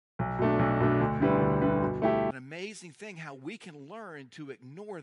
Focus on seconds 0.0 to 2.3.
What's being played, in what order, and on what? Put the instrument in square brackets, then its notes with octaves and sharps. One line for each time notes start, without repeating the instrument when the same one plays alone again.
[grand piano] B1
B2 A3 D4
B1
B2 A3 D4
D2
D3 G3 E4 B4
D2
D3 G3 E4 B4
B2
A3 E4 G4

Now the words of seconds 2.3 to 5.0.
an amazing thing how we can learn to ignore